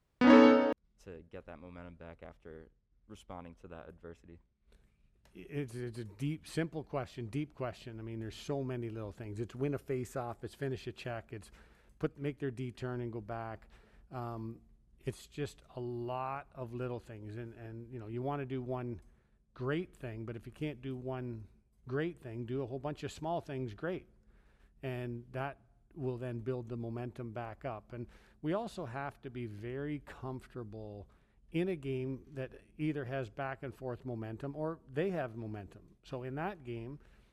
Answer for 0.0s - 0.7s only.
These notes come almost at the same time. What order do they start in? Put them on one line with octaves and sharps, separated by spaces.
B3 C#4 D#4 C#5 A4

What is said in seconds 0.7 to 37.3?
to get that momentum back after responding to that adversity? It's, it's a deep, simple question, deep question. I mean, there's so many little things. It's win a face-off. It's finish a check. It's put make their D turn and go back. Um, it's just a lot of little things, and and you know you want to do one great thing, but if you can't do one great thing, do a whole bunch of small things great, and that will then build the momentum back up. And we also have to be very comfortable in a game that either has back and forth momentum or they have momentum. So in that game,